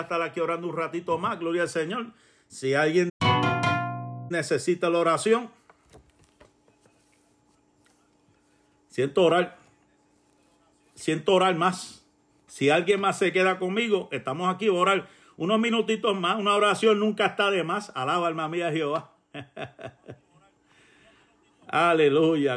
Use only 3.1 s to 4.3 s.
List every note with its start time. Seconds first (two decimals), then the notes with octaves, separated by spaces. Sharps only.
3.21 B2 F#3 B3 D4 F#4
3.43 F4
3.63 F4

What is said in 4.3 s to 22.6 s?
necesita la oración, siento orar. Siento orar más. Si alguien más se queda conmigo, estamos aquí a orar unos minutitos más. Una oración nunca está de más. Alaba alma mía Jehová. aleluya,